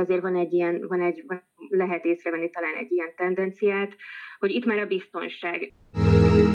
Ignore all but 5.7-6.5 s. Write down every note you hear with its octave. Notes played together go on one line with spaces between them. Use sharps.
E2 G#2 G#4 A#4 E6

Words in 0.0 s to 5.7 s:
azért van egy ilyen, van egy, lehet észrevenni talán egy ilyen tendenciát, hogy itt már a biztonság.